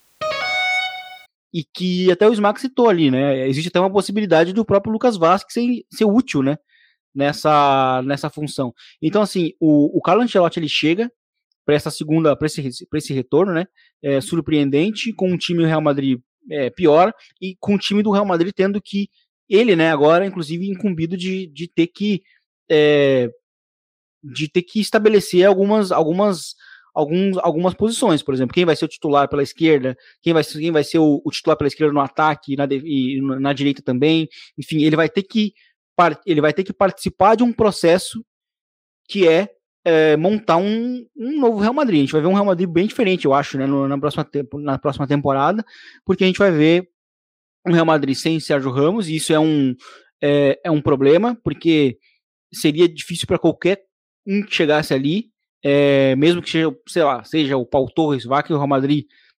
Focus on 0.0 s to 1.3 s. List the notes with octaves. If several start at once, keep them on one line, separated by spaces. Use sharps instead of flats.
D#5
C#5
F#5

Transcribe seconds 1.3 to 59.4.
e que até o Smack citou ali, né? Existe até uma possibilidade do próprio Lucas Vasquez ser, ser útil, né? Nessa, nessa função. Então, assim, o, o Carlo Ancelotti ele chega para essa segunda, para esse, esse retorno, né? É, surpreendente, com um time do Real Madrid é, pior, e com o time do Real Madrid tendo que ele, né, agora, inclusive, incumbido de, de ter que é, de ter que estabelecer algumas, algumas, alguns, algumas posições, por exemplo, quem vai ser o titular pela esquerda, quem vai, quem vai ser o, o titular pela esquerda no ataque e na, e na direita também, enfim, ele vai ter que ele vai ter que participar de um processo que é, é montar um, um, novo Real Madrid. A gente vai ver um Real Madrid bem diferente, eu acho, né, no, na, próxima na próxima temporada, porque a gente vai ver um Real Madrid sem Sérgio Ramos, e isso é um, é, é um problema, porque seria difícil para qualquer um que chegasse ali, é, mesmo que seja, sei lá, seja o Paul Torres, vá que o Real Madrid